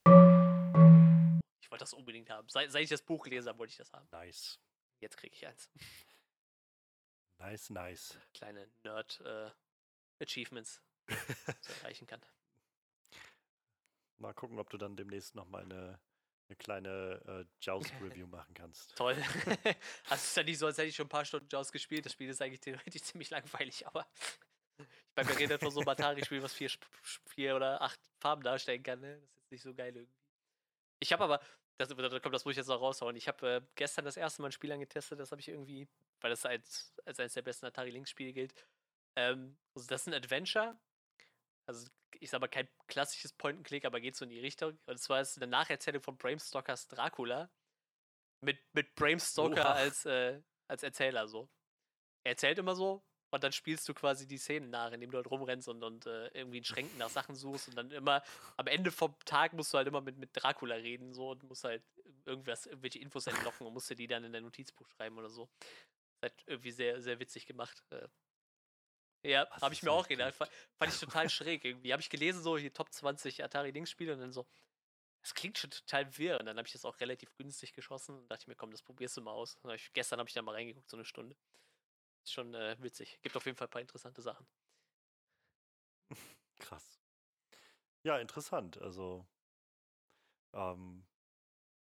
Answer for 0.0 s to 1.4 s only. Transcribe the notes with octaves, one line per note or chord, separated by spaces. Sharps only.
F3
E3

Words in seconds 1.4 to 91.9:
Ich wollte das unbedingt haben. Seit, seit ich das Buch gelesen habe, wollte ich das haben. Nice. Jetzt kriege ich eins. Nice, nice. Kleine Nerd-Achievements äh, erreichen kann. Mal gucken, ob du dann demnächst nochmal eine, eine kleine äh, Joust-Review machen kannst. Toll. also es ist ja nicht so, als hätte ich schon ein paar Stunden Joust gespielt. Das Spiel ist eigentlich theoretisch ziemlich langweilig, aber ich meine, wir reden von so einem Atari-Spiel, was vier, vier oder acht Farben darstellen kann. Ne? Das ist jetzt nicht so geil irgendwie. Ich habe aber, das, da kommt, das muss ich jetzt noch raushauen. Ich habe äh, gestern das erste Mal ein Spiel angetestet, das habe ich irgendwie weil das als, als eines der besten Atari Lynx-Spiele gilt. Ähm, also das ist ein Adventure. Also ich sag mal kein klassisches Point-and-Click, aber geht so in die Richtung. Und zwar ist es eine Nacherzählung von Bram Stokers Dracula. Mit, mit Bram Stoker als, äh, als Erzähler so. Er erzählt immer so, und dann spielst du quasi die Szenen nach, indem du halt rumrennst und, und äh, irgendwie in Schränken nach Sachen suchst und dann immer am Ende vom Tag musst du halt immer mit, mit Dracula reden so und musst halt irgendwas, irgendwelche Infos entlocken und musst dir die dann in dein Notizbuch schreiben oder so. Halt irgendwie sehr, sehr witzig gemacht. Äh, ja, habe ich mir auch gedacht. Fand, fand ich total schräg irgendwie. Habe ich gelesen, so hier Top 20 Atari-Dings-Spiele und dann so, das klingt schon total wirr. Und dann habe ich das auch relativ günstig geschossen und dachte mir, komm, das probierst du mal aus. Hab ich, gestern habe ich da mal reingeguckt, so eine Stunde. Ist schon äh, witzig. Gibt auf jeden Fall ein paar interessante Sachen. Krass. Ja, interessant. Also, ähm,